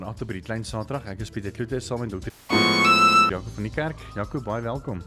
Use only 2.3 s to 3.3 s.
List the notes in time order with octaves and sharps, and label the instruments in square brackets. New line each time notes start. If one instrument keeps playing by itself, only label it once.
[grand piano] A2 F3 G#3 B3 [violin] C#6
[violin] E6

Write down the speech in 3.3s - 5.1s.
Jaco van die kerk. Jaco, baie welkom.